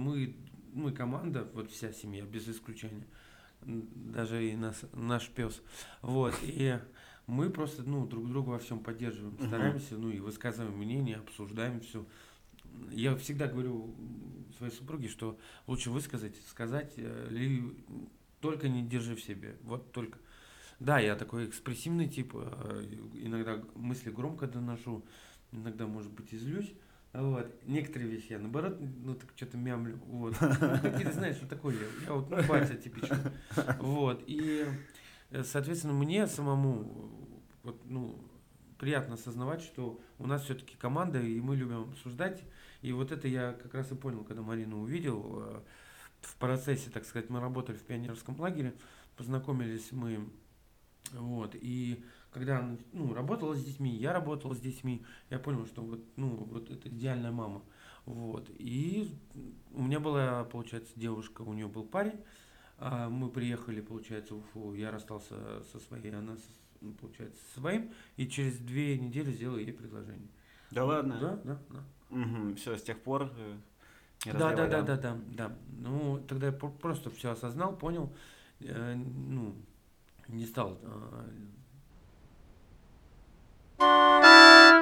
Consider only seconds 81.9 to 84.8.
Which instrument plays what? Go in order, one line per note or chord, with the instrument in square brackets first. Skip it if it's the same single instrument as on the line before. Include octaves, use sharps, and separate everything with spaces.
[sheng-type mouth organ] D4 F#4 [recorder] C6
[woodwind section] E4 [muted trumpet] A5 [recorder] F6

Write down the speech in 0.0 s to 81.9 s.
мы, мы команда, вот вся семья, без исключения, даже и нас, наш пес, вот, и мы просто, ну, друг друга во всем поддерживаем, стараемся, ну, и высказываем мнение, обсуждаем все. Я всегда говорю своей супруге, что лучше высказать, сказать, э, ли только не держи в себе, вот только. Да, я такой экспрессивный тип, э, иногда мысли громко доношу, иногда, может быть, и злюсь. Вот. Некоторые вещи я наоборот, ну так что-то мямлю. Вот. Ну, какие-то, знаешь, что такое я. Я вот ну, батя типичный. Вот. И, э, соответственно, мне самому вот, ну, приятно осознавать, что у нас все-таки команда, и мы любим обсуждать. И вот это я как раз и понял, когда Марину увидел. э, В процессе, так сказать, мы работали в пионерском лагере, познакомились мы, вот, и когда ну, работала с детьми, я работал с детьми, я понял, что вот, ну, вот это идеальная мама, вот, и у меня была, получается, девушка, у нее был парень, а мы приехали, получается, в Уфу, я расстался со своей, она, ну, получается, со своим, и через две недели сделал ей предложение. Да ладно? Да, да, да. все, с тех пор... э, не Да, да, да, да, да, да. Ну, тогда я про- просто все осознал, понял, э, ну, не стал э,